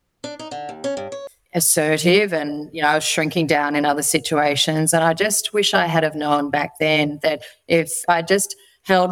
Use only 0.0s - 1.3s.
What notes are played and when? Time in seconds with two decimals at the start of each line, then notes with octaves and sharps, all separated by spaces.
0.24 D4
0.39 D#4
0.51 D3
0.69 D#2
0.84 C#4
0.97 G2
1.12 C#5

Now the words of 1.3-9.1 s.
assertive and, you know, shrinking down in other situations. And I just wish I had have known back then that if I just held